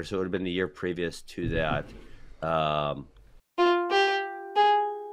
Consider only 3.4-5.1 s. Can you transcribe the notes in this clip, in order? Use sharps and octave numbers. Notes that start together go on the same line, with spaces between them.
F4
G4
G#4